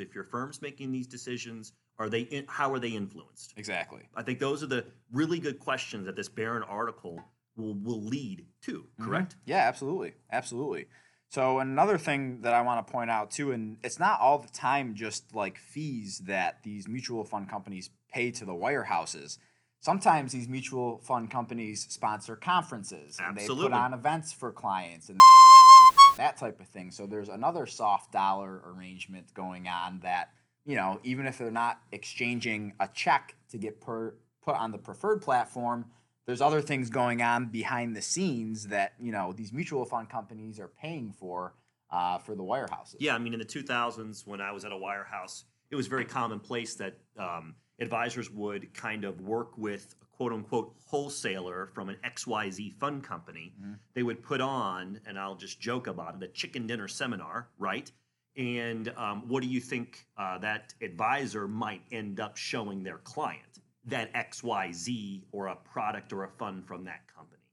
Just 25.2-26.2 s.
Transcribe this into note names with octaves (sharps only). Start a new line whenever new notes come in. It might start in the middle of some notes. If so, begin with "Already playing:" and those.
Already playing: C6
C#6